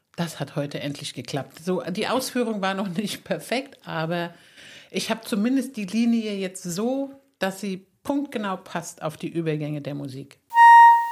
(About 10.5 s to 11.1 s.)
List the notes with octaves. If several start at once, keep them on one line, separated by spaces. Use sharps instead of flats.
A#5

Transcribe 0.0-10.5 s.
Das hat heute endlich geklappt. So, die Ausführung war noch nicht perfekt, aber ich habe zumindest die Linie jetzt so, dass sie punktgenau passt auf die Übergänge der Musik.